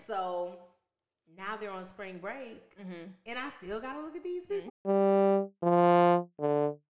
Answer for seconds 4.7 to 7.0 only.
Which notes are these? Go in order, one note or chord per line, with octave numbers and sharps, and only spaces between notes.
G3
F3
D3